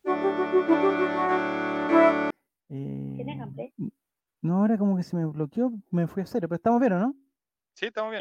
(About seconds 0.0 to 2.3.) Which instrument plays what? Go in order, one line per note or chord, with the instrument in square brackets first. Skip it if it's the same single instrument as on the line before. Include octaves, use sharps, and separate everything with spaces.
[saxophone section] A2 F#3 A3 D4 [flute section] F#4
[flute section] G4
F#4
F#4
[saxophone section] A2 F#3 A3 D4 [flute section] E4
[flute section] G4
F#4
F#4
[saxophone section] A2 F#3 A3 D4
[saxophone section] A2 F#3 A3 D4 [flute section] E4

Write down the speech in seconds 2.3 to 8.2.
Eh, ¿Tienes hambre? No, ahora como que se me bloqueó, me fui a cero, pero estamos bien, ¿o no? Sí, estamos bien.